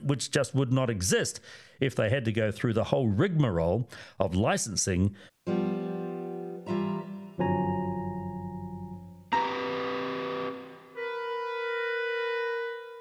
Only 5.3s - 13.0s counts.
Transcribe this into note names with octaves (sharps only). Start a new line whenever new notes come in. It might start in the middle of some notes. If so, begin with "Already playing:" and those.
F3 G3 B3
E3 G3 F4 E5 A#5
G1 F#2 F3 F#3 G#5 A#5
C4 G4 B4 A#5
A#4 B4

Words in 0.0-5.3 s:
which just would not exist if they had to go through the whole rigmarole of licensing